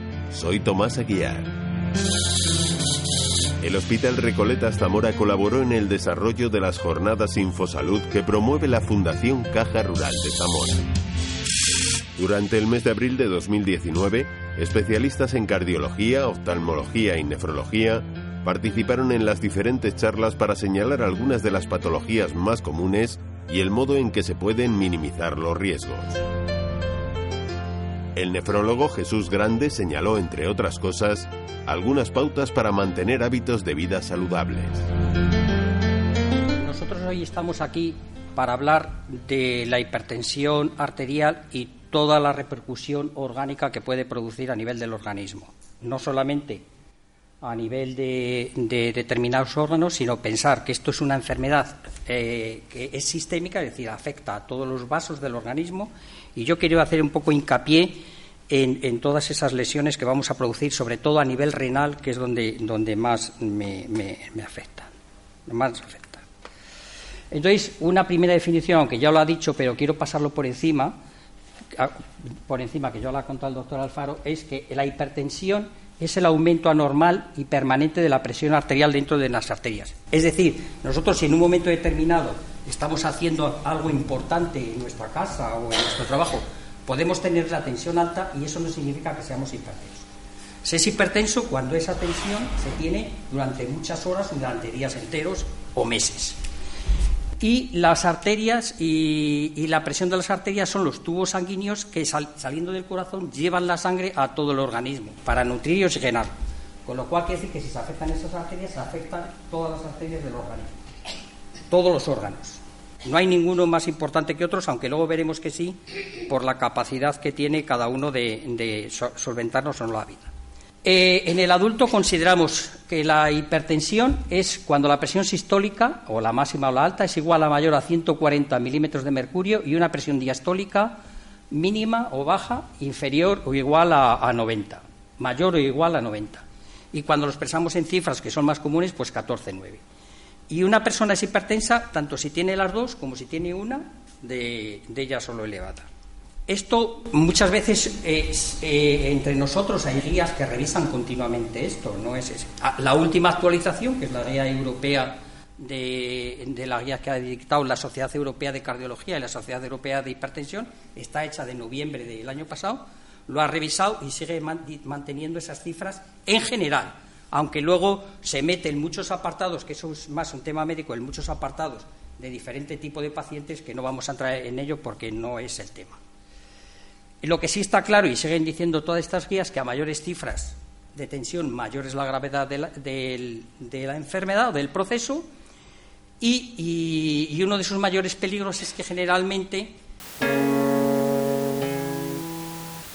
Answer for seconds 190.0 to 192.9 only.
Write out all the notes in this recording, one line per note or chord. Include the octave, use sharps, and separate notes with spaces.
C#3 A3 A#3 C#4
E3